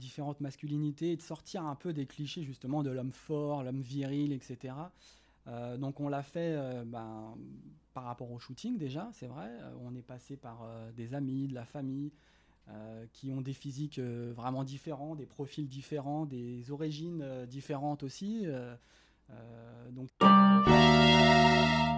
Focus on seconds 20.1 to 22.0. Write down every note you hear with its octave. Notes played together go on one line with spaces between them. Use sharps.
C3 G3 A#4 D5
D#2 D4 F#4 E5 F5 A#5